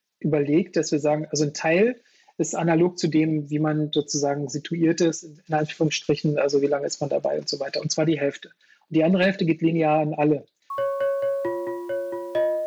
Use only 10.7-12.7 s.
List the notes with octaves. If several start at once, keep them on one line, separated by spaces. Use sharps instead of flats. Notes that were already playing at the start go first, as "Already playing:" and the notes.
Already playing: C#6
C#5
C#5
C#5
F4
F4
C#5
F4
F4 D#5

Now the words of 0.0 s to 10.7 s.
überlegt, dass wir sagen, also ein Teil ist analog zu dem, wie man sozusagen situiert ist, in Anführungsstrichen, also wie lange ist man dabei und so weiter. Und zwar die Hälfte. Und die andere Hälfte geht linear an alle.